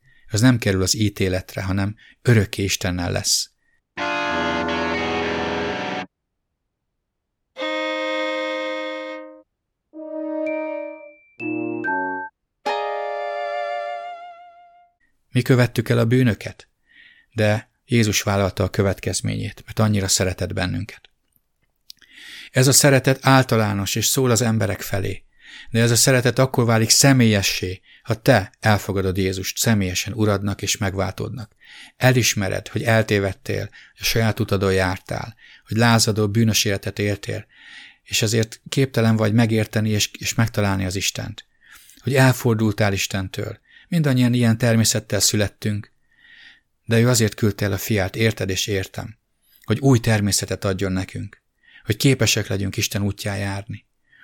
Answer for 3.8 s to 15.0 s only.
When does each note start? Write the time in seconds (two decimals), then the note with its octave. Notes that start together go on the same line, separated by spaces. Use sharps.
3.98 F#2 D4 F4 G#4
4.25 E2
4.69 F#3
4.94 G#2 B2 G3 F#4 G#4
5.22 F#2 D3
7.57 D#4 C5
9.95 D#4 D5
10.47 D7
11.40 A#2 D#4 F4 E7
11.84 F#2 C#4 A5 G6
12.66 G#4 D5 D#5 F5 A#5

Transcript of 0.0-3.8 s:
az nem kerül az ítéletre, hanem örökké Istennel lesz.